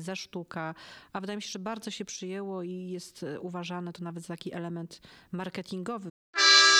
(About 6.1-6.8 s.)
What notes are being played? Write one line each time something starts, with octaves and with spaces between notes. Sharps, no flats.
E4 G4 D5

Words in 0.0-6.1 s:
za sztuka, a wydaje mi się, że bardzo się przyjęło i jest uważane to nawet za taki element marketingowy